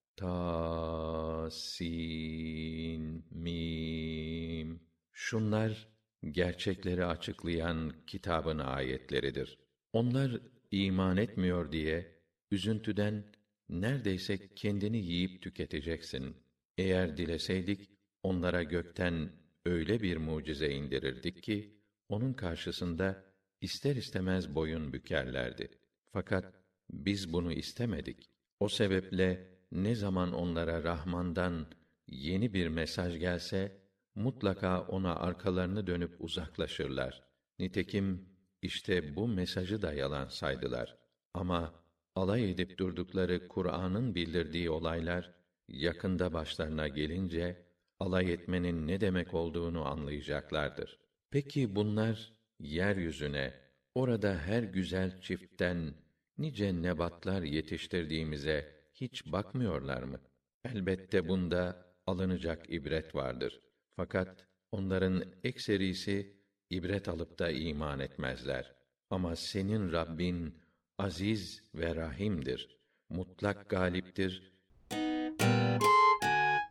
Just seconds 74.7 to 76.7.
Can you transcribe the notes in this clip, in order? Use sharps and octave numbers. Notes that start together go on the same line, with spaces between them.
B3 D#4
A#2 G3 B3
G#4 A4 C6
D3 F#4 G#5